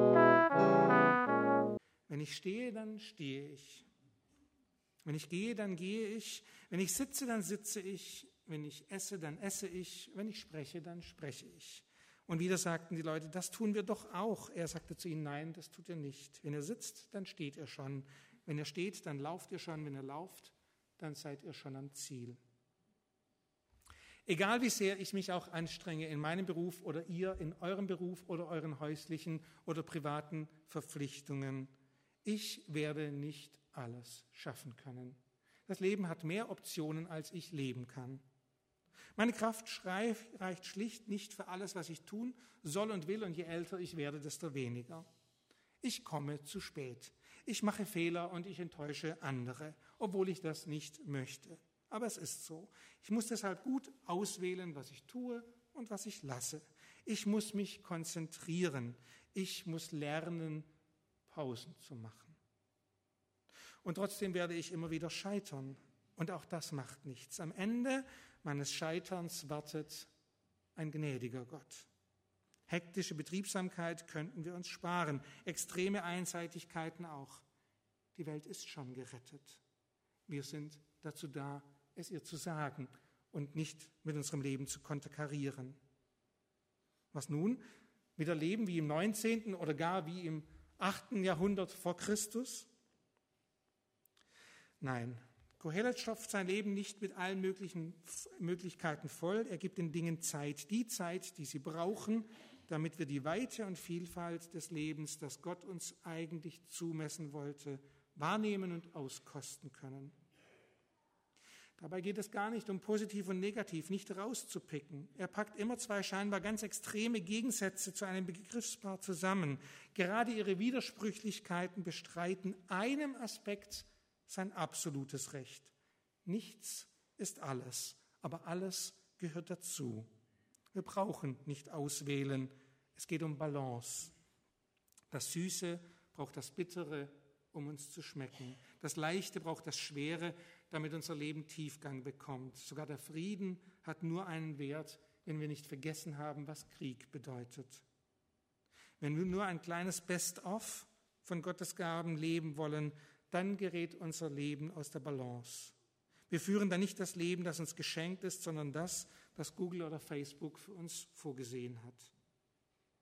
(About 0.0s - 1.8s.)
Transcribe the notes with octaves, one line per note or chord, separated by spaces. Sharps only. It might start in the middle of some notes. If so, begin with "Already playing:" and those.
Already playing: B2 G#3
E4
C#3 E3 G3 C#4
B3
A#2 G#3 C#4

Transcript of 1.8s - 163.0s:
wenn ich stehe, dann stehe ich. Wenn ich gehe, dann gehe ich. Wenn ich sitze, dann sitze ich. Wenn ich esse, dann esse ich. Wenn ich spreche, dann spreche ich. Und wieder sagten die Leute, das tun wir doch auch. Er sagte zu ihnen, nein, das tut ihr nicht. Wenn ihr sitzt, dann steht ihr schon. Wenn ihr steht, dann lauft ihr schon. Wenn ihr lauft, dann seid ihr schon am Ziel. Egal wie sehr ich mich auch anstrenge in meinem Beruf oder ihr in eurem Beruf oder euren häuslichen oder privaten Verpflichtungen, ich werde nicht alles schaffen können. Das Leben hat mehr Optionen, als ich leben kann. Meine Kraft reicht schlicht nicht für alles, was ich tun soll und will, und je älter ich werde, desto weniger. Ich komme zu spät. Ich mache Fehler und ich enttäusche andere, obwohl ich das nicht möchte. Aber es ist so. Ich muss deshalb gut auswählen, was ich tue und was ich lasse. Ich muss mich konzentrieren. Ich muss lernen, Pausen zu machen. Und trotzdem werde ich immer wieder scheitern. Und auch das macht nichts. Am Ende meines Scheiterns wartet ein gnädiger Gott. Hektische Betriebsamkeit könnten wir uns sparen, extreme Einseitigkeiten auch. Die Welt ist schon gerettet. Wir sind dazu da, es ihr zu sagen und nicht mit unserem Leben zu konterkarieren. Was nun? Wieder leben wie im 19. oder gar wie im 8. Jahrhundert vor Christus? Nein, Kohelet stopft sein Leben nicht mit allen möglichen Möglichkeiten voll. Er gibt den Dingen Zeit, die Zeit, die sie brauchen, damit wir die Weite und Vielfalt des Lebens, das Gott uns eigentlich zumessen wollte, wahrnehmen und auskosten können. Dabei geht es gar nicht um positiv und negativ, nicht rauszupicken. Er packt immer zwei scheinbar ganz extreme Gegensätze zu einem Begriffspaar zusammen. Gerade ihre Widersprüchlichkeiten bestreiten einem Aspekt sein absolutes Recht. Nichts ist alles, aber alles gehört dazu. Wir brauchen nicht auswählen, es geht um Balance. Das Süße braucht das Bittere, um uns zu schmecken. Das Leichte braucht das Schwere, damit unser Leben Tiefgang bekommt. Sogar der Frieden hat nur einen Wert, wenn wir nicht vergessen haben, was Krieg bedeutet. Wenn wir nur ein kleines Best-of von Gottes Gaben leben wollen, dann gerät unser Leben aus der Balance. Wir führen dann nicht das Leben, das uns geschenkt ist, sondern das, das Google oder Facebook für uns vorgesehen hat.